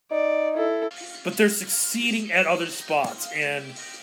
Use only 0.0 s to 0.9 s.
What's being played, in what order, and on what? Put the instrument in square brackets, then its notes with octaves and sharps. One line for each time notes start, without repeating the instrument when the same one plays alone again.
[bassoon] D#4 [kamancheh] D5
[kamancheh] E4 A4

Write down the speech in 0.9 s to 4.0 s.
But they're succeeding at other spots, and